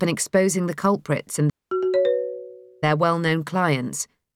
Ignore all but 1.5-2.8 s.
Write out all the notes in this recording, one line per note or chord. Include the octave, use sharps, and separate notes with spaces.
F#4
F#4
C#5
B4